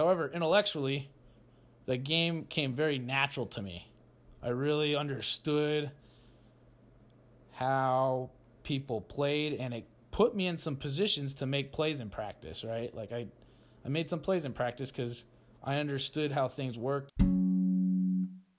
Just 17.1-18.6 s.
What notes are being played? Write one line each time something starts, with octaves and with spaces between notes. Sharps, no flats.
F#3 C#4